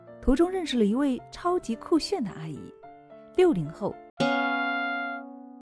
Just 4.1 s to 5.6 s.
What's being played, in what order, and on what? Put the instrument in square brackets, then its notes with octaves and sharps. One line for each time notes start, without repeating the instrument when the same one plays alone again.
[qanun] B3 C#4 C#6 [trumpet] F5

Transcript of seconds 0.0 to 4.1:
途中认识了一位超级酷炫的阿姨，六零后，